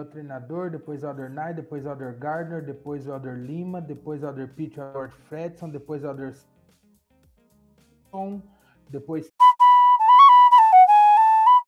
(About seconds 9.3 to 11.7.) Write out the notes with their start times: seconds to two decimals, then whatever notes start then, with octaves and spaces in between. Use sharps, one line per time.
9.40 B5
9.60 B5
9.99 A5
10.09 B5
10.19 C#6
10.29 B5
10.51 B5
10.58 A5
10.72 F#5
10.87 G#5
11.17 A5
11.46 B5